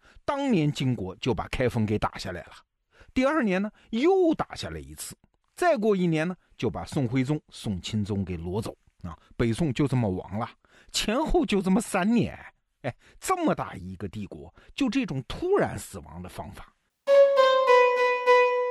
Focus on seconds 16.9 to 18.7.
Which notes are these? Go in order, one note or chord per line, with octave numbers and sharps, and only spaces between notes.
C#5
C5
B4
B4
B4